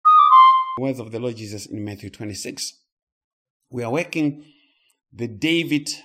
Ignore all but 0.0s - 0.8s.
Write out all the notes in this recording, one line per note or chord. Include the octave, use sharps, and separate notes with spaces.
D#6
D6
C6